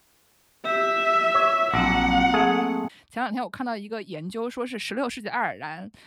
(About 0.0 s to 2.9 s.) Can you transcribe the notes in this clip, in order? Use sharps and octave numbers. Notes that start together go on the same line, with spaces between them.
G4 E5
C#5
A#1 F#3 A#3 C4 F#5
A3 G#4